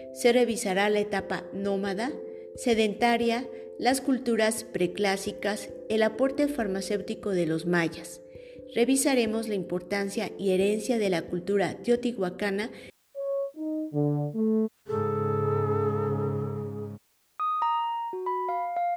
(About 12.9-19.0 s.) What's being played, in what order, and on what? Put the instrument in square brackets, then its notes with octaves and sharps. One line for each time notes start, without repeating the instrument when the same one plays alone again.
[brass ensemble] C#5
D#4
D3
A3
[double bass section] G#2 C#3 [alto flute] G#4 [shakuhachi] A4
[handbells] D#6
A#5
F#4
B5
F5
F5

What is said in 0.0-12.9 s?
Se revisará la etapa nómada, sedentaria, las culturas preclásicas, el aporte farmacéutico de los mayas. Revisaremos la importancia y herencia de la cultura teotihuacana